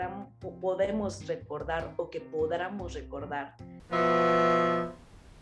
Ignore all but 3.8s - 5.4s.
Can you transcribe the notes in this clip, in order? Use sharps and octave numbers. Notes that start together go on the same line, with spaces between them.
B2 F3 B3 E5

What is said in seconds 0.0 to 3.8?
podemos recordar o que podamos recordar